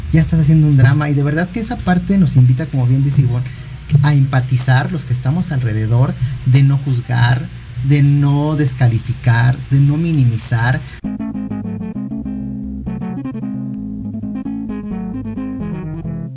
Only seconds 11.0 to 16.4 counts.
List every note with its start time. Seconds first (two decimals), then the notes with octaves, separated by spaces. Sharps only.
11.04 A1 G#3 C4
11.20 A3 C#4
11.27 A1
11.34 G#3 C4
11.50 G#2 G#3 C4
11.64 F#3 A3
11.72 A1
11.80 F#3 A3
11.95 C3 G#3 C4
12.11 A3 C#4
12.17 C2
12.25 G#3 C4
12.40 C3
12.63 C2
12.86 C3 F#3 A3
13.01 F#3 A3
13.09 C3
13.17 C#4
13.25 C4
13.31 C3 A3
13.42 G#3 C4
13.54 C3
13.77 A1
14.00 G#2 G#3
14.14 A3
14.22 A1 G#3 C4
14.35 C4
14.45 A1 A3 C#4
14.69 G#1 G#3 C4
14.83 G#3
14.90 G#1 F#3 A3
15.13 G#2 C4
15.25 A3
15.36 G#1 G#3 C4
15.59 F#1 E3 G#3
15.71 D#3 F#3
15.82 F#1 D#3
15.94 E3
16.04 C3 E3 G#3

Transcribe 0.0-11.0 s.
ya estás haciendo un drama. Y de verdad que esa parte nos invita, como bien dice Ivonne, a empatizar los que estamos alrededor, de no juzgar, de no descalificar, de no minimizar,